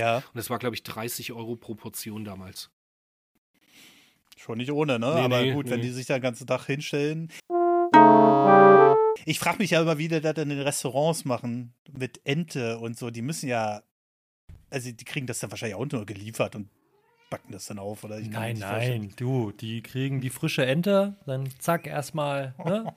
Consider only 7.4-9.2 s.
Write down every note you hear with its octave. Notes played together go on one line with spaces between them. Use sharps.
F4
C#3 A3 D#4
G3 G4
A4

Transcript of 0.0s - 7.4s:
Ja. Und das war, glaube ich, 30 Euro pro Portion damals. Schon nicht ohne, ne? Nee, Aber nee, gut, nee. wenn die sich da den ganzen Tag hinstellen.